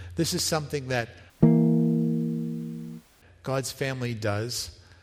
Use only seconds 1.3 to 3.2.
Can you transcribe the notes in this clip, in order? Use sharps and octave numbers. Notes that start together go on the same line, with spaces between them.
E3 A#3